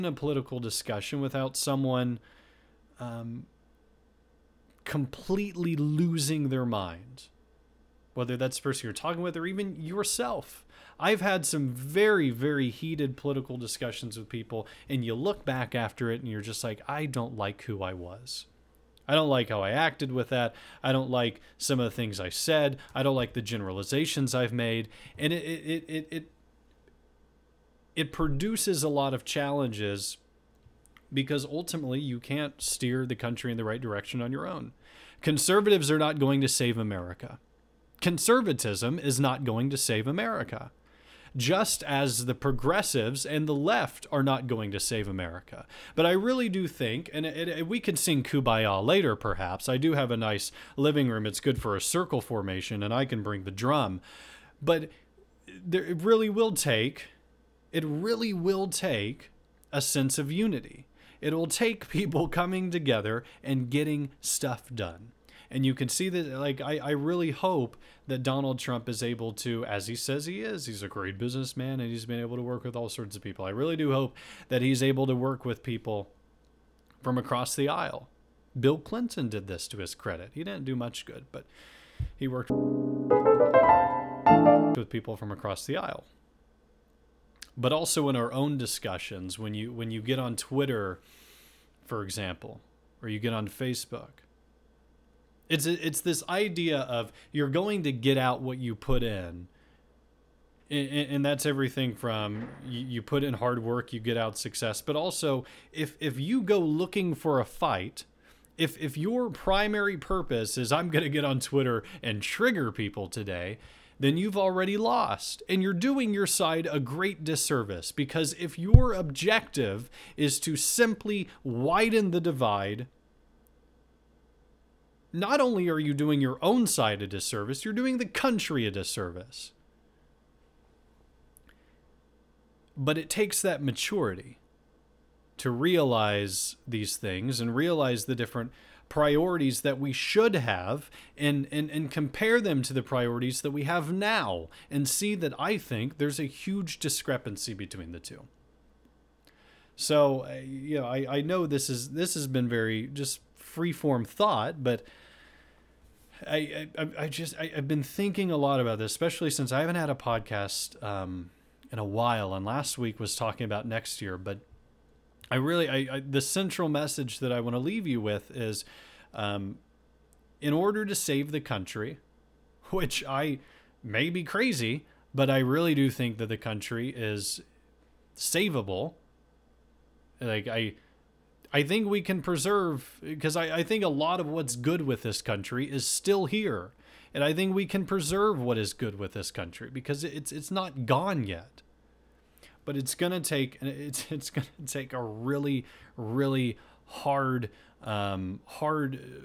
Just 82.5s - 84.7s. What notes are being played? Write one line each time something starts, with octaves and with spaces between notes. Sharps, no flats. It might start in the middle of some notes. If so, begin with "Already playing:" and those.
Already playing: C3 G#3 B3 D4
G#4 B4
A4 C5
B4 D5
C5 E5
B5
F5 A5
E3 A3 D4 F5 A5
D5 F5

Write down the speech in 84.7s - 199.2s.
with people from across the aisle. But also in our own discussions, when you when you get on Twitter, for example, or you get on Facebook, It's it's this idea of you're going to get out what you put in. And, that's everything from you, you put in hard work, you get out success. But also, if if you go looking for a fight, if if your primary purpose is I'm going to get on Twitter and trigger people today, then you've already lost. And you're doing your side a great disservice because if your objective is to simply widen the divide, not only are you doing your own side a disservice, you're doing the country a disservice. But it takes that maturity to realize these things and realize the different priorities that we should have and, and, and compare them to the priorities that we have now and see that I think there's a huge discrepancy between the two. So, uh, you know, I, I know this is this has been very just freeform thought, but I, I, I just I, have been thinking a lot about this, especially since I haven't had a podcast um, in a while. And last week was talking about next year, but I really I, I the central message that I want to leave you with is, um, in order to save the country, which I may be crazy, but I really do think that the country is savable. Like I I think we can preserve because I, I think a lot of what's good with this country is still here. And I think we can preserve what is good with this country because it's it's not gone yet. But it's gonna take it's it's gonna take a really really hard um, hard